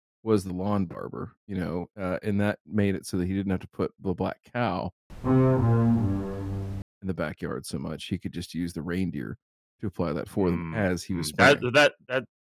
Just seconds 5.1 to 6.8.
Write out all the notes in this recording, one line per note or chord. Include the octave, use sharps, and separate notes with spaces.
C3
A#2
G2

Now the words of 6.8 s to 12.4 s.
in the backyard so much. He could just use the reindeer to apply that for them Mm, as he was Mm, That that that